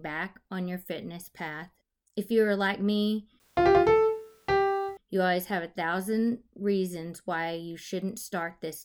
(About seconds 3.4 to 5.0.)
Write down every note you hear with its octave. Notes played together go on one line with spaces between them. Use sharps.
F4
G4
F4
A4
G4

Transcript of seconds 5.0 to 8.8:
you always have a thousand reasons why you shouldn't start this